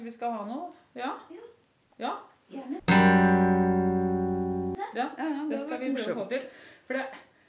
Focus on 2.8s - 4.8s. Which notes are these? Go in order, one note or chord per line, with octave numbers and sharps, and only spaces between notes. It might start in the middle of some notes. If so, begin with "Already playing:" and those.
F#2 G3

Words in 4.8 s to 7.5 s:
det. ja Ja, ja, det skal vi prøve å få til. For det,